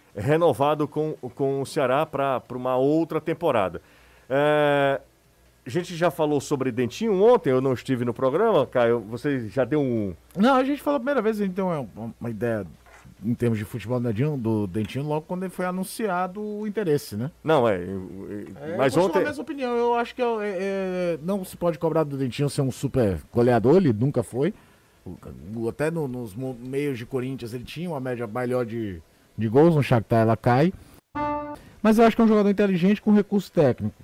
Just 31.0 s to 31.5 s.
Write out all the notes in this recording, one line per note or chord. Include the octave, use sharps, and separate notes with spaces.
D4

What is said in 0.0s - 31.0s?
renovado com, com o Ceará para uma outra temporada. É, a gente já falou sobre Dentinho ontem, eu não estive no programa, Caio. Você já deu um. Não, a gente falou a primeira vez, gente tem uma, ideia em termos de futebol do Dentinho, do Dentinho logo quando ele foi anunciado o interesse, né? Não, é. eu- eu- mas eu ontem. a mesma opinião, eu acho que é- é- é- não se pode cobrar do Dentinho ser um super goleador, ele nunca foi. Até no- nos meios de Corinthians ele tinha uma média melhor de, de gols, no Shakhtar ela cai.